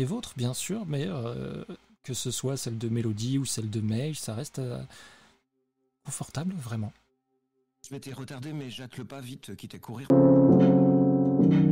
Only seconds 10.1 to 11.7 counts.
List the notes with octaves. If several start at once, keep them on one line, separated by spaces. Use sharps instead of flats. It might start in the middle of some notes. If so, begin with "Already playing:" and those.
Already playing: C#3 F3 A3 C4
C#3 F#3 A3 C4 F4
F#2 D#3 F#3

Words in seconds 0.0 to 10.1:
vôtres, bien sûr, mais que ce soit celle de Mélodie ou celle de May, ça reste confortable, vraiment. Je m'étais retardé, mais j'atte le pas vite, quitte à courir